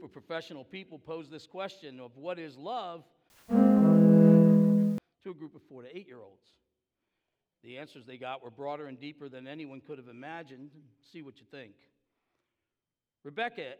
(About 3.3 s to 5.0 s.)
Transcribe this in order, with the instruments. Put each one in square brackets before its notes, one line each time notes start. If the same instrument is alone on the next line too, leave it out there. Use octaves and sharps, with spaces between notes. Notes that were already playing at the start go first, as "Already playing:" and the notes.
[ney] G#3 [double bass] A#3 C4
[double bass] E3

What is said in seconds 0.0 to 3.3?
of professional people posed this question of what is love